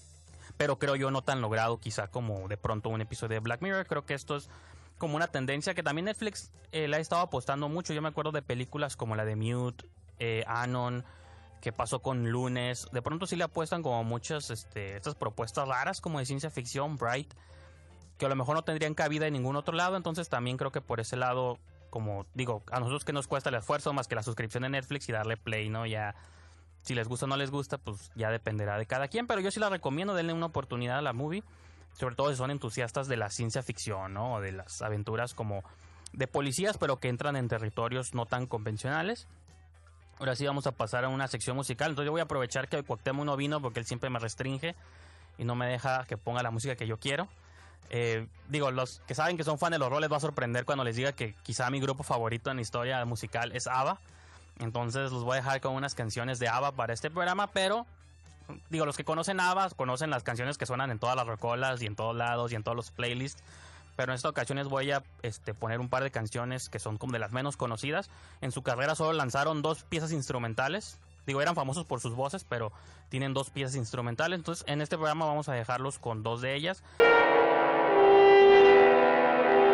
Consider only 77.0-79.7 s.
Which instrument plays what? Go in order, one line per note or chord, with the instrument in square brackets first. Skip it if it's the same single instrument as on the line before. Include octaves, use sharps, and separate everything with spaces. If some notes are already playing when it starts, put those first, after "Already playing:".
Already playing: [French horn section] D2 C#3 E3 A#4
G4
D2 C#3 E3 B3
G4